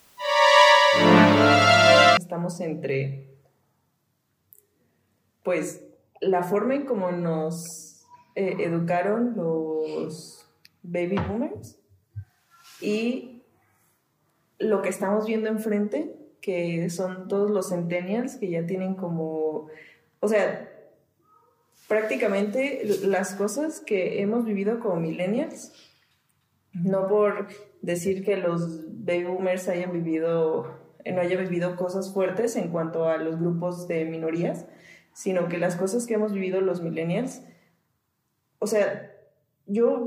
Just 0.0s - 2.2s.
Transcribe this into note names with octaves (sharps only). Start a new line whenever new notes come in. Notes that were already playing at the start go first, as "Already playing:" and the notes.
C#5 D5 A#5 B5
G#2 F3 A3 D4
E5 F5 F6
C5 D5 E5 F5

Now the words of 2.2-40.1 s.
estamos entre, pues, la forma en cómo nos eh, educaron los baby boomers y lo que estamos viendo enfrente, que son todos los centennials que ya tienen como, o sea, prácticamente las cosas que hemos vivido como millennials no por decir que los baby boomers hayan vivido, no hayan vivido cosas fuertes en cuanto a los grupos de minorías, sino que las cosas que hemos vivido los millennials, o sea, yo